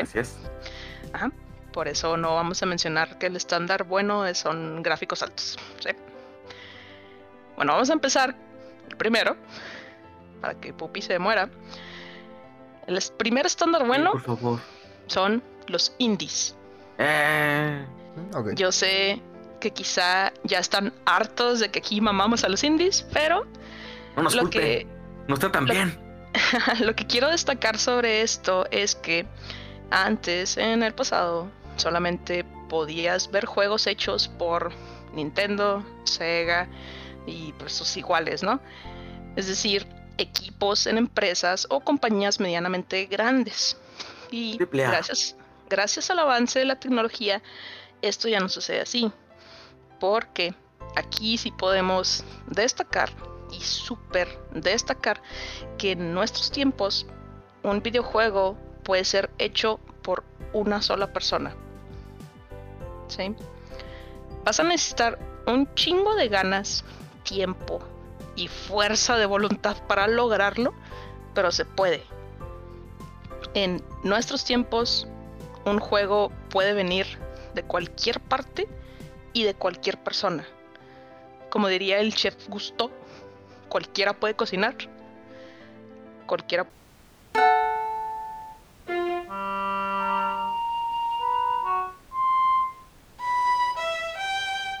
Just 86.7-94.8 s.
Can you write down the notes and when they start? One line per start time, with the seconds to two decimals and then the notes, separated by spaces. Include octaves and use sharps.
87.35 A4 F#5
88.88 F4
89.30 G3
89.99 A#5
91.21 B4
91.65 F#4
92.14 C6
93.21 B5
93.78 E5
94.18 G5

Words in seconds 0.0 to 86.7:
Así es. Ajá. Por eso no vamos a mencionar que el estándar bueno son gráficos altos. ¿sí? Bueno, vamos a empezar primero, para que Pupi se muera. El primer estándar bueno Por favor. son los indies. Eh. Yo sé que quizá ya están hartos de que aquí mamamos a los indies, pero no nos lo culpe. que, No está tan lo- bien. lo que quiero destacar sobre esto es que antes, en el pasado, solamente podías ver juegos hechos por Nintendo, Sega y pues sus iguales, ¿no? Es decir, equipos en empresas o compañías medianamente grandes. Y gracias, gracias al avance de la tecnología, esto ya no sucede así. Porque aquí sí podemos destacar y súper destacar que en nuestros tiempos un videojuego puede ser hecho por una sola persona. ¿Sí? Vas a necesitar un chingo de ganas, tiempo y fuerza de voluntad para lograrlo, pero se puede. En nuestros tiempos, un juego puede venir de cualquier parte y de cualquier persona. Como diría el chef Gusto, cualquiera puede cocinar, cualquiera